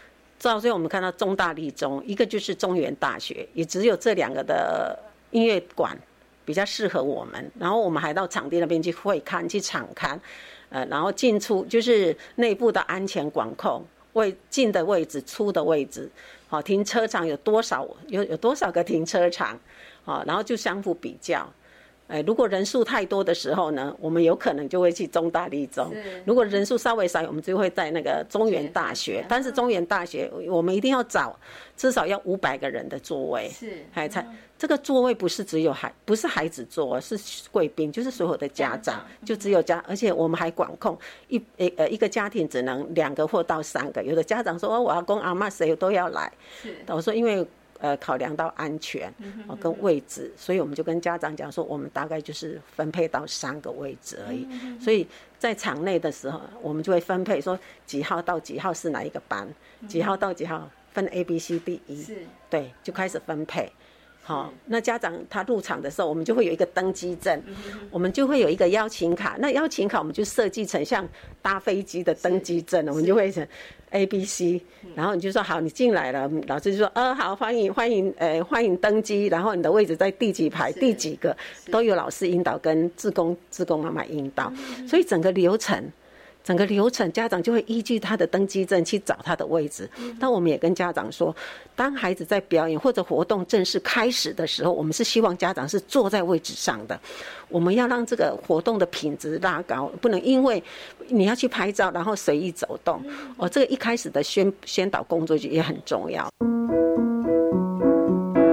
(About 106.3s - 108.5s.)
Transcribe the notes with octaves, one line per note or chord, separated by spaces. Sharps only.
A#3
E4 B4
A#3
E4 B4
F#3
C#4 E4 B4
F#3
C#4 E4 B4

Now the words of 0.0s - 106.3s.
到最后我们看到中大、立中，一个就是中原大学，也只有这两个的音乐馆。比较适合我们，然后我们还到场地那边去会看、去场看，呃，然后进出就是内部的安全管控，位进的位置、出的位置，好，停车场有多少？有有多少个停车场？好，然后就相互比较。哎，如果人数太多的时候呢，我们有可能就会去中大立中；如果人数稍微少，我们就会在那个中原大学。但是中原大学，我们一定要找至少要五百个人的座位，是，还才这个座位不是只有孩，不是孩子坐，是贵宾，就是所有的家长，就只有家，而且我们还管控一呃呃一个家庭只能两个或到三个。有的家长说，哦，我阿公阿妈谁都要来，是，我说因为。呃，考量到安全哦跟位置，所以我们就跟家长讲说，我们大概就是分配到三个位置而已。所以在场内的时候，我们就会分配说几号到几号是哪一个班，几号到几号分 A、B、C、D、E，对，就开始分配。好，那家长他入场的时候，我们就会有一个登机证，我们就会有一个邀请卡。那邀请卡我们就设计成像搭飞机的登机证，我们就会成 A、B、C，然后你就说好，你进来了，老师就说，呃，好，欢迎欢迎，呃，欢迎登机，然后你的位置在第几排、第几个，都有老师引导跟志工志工妈妈引导，所以整个流程。整个流程，家长就会依据他的登记证去找他的位置。但我们也跟家长说，当孩子在表演或者活动正式开始的时候，我们是希望家长是坐在位置上的。我们要让这个活动的品质拉高，不能因为你要去拍照，然后随意走动。哦，这个一开始的宣宣导工作就也很重要。